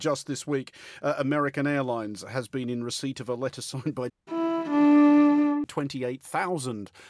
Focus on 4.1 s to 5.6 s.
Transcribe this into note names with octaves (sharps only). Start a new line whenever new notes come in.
E4
D4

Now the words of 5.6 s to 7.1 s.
28,000